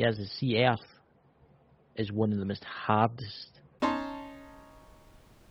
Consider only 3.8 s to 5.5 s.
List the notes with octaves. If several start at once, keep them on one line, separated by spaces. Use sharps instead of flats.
C#4 D#4 A5 C6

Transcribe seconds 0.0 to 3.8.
is, is see Earth is one of the most hardest